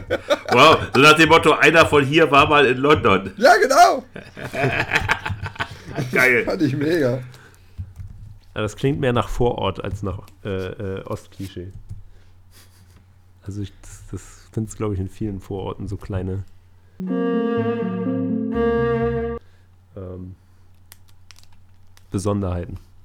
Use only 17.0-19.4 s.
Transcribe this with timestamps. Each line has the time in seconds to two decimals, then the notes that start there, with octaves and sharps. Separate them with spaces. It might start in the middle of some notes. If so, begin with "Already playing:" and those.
Already playing: F#3
17.10 A#3 C4
17.33 A3
17.57 A2
17.82 F#3
18.06 C4
18.30 A3
18.54 C#2 A#3
18.78 C3
19.03 C#2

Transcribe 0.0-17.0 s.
wow, so nach dem Motto, einer von hier war mal in London. Ja, genau. Geil. Fand ich mega. Das klingt mehr nach Vorort als nach äh, äh, Ostklischee. Also ich, das, das finde es, glaube ich, in vielen Vororten so kleine